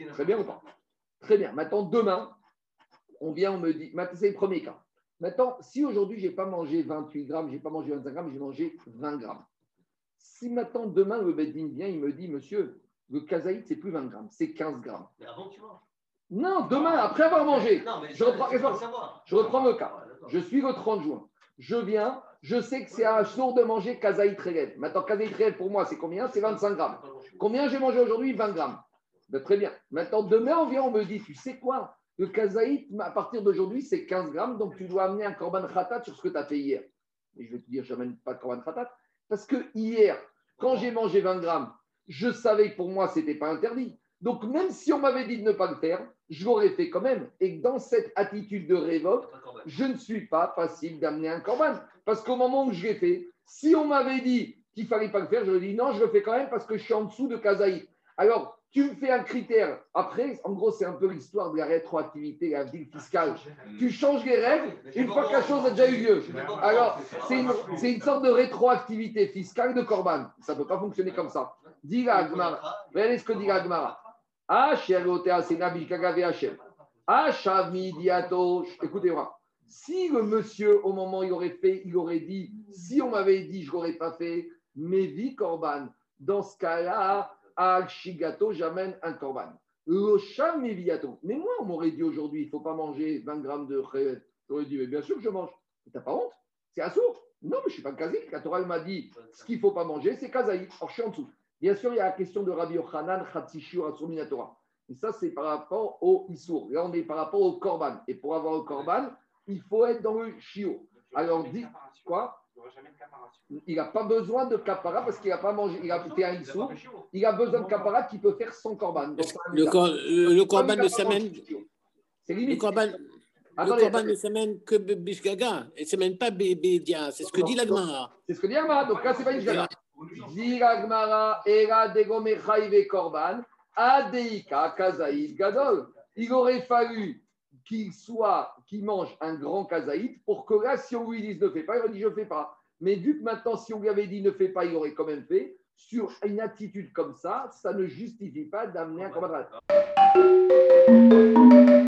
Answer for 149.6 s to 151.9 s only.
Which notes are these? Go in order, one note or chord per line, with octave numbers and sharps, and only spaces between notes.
D5
G5
F#4
C5
C5
A#3
A4
B3
D5
D5